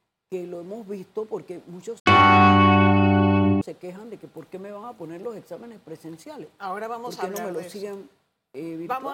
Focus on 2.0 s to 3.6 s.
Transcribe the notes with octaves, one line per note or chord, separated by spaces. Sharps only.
G2 F#4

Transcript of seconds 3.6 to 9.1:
se quejan de que por qué me van a poner los exámenes presenciales. Ahora vamos a hablar no me lo de siguen eh, Vamos